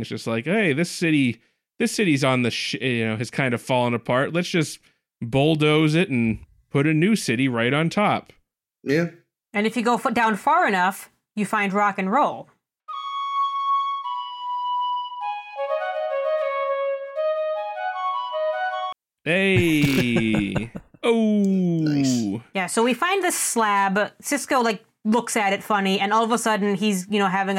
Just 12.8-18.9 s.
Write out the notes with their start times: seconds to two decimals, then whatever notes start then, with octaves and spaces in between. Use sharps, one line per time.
12.88 D#6
12.93 C#6
14.04 B5
15.21 G#5
15.57 C#5
15.69 D#5
15.80 F#5
15.94 D#5
16.09 C#5
16.24 D#5
16.38 D#5
16.42 C#5
16.67 C#5
17.16 D#5
17.36 D#5
17.55 G#5
17.75 F#5
17.94 C#6
18.13 B5
18.33 D#5
18.52 F#5
18.72 C#6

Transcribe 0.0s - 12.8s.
It's just like, hey, this city this city's on the sh- you know, has kind of fallen apart. Let's just bulldoze it and put a new city right on top. Yeah. And if you go down far enough, you find rock and roll.